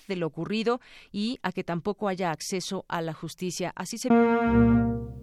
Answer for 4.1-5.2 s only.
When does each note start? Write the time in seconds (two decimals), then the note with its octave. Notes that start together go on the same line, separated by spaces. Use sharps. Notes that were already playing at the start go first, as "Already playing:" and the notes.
Already playing: A#3
4.47 C2 A#2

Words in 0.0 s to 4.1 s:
de lo ocurrido y a que tampoco haya acceso a la justicia. Así se